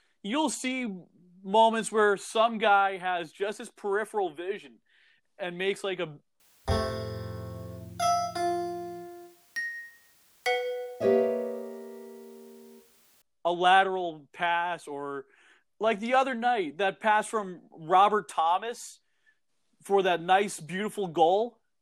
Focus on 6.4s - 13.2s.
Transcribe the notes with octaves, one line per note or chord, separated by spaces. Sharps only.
F2 A2 C3 A3
E5 F5
F4
A#6
B4 F#5 B6
A#3 G4 B4 C#5 D#5 E5